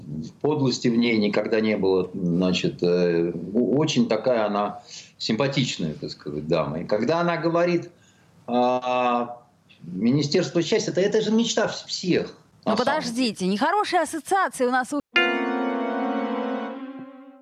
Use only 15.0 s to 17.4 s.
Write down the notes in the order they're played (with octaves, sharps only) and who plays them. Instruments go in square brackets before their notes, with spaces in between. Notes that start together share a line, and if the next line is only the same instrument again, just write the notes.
[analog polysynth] A3 B4 F#5 [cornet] A#3 [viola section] C4 C#4 [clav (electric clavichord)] F4